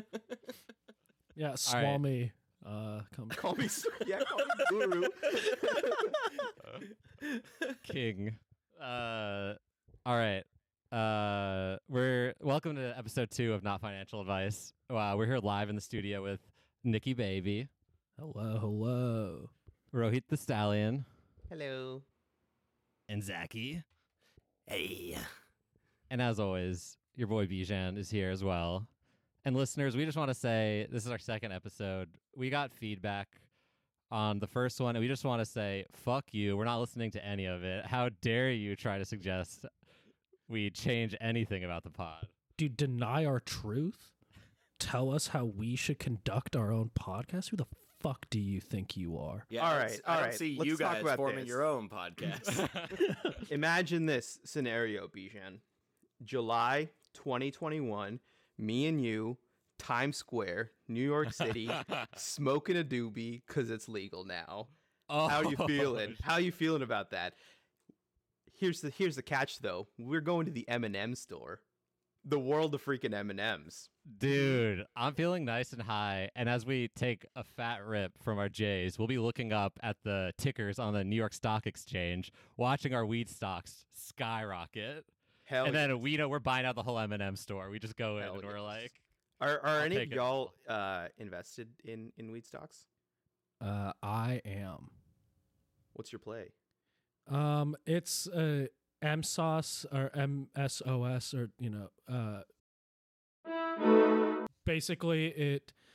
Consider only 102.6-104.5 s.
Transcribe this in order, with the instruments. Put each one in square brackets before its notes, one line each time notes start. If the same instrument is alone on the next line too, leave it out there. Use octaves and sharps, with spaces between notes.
[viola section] E4
A3 D#4 F#4 A4 B4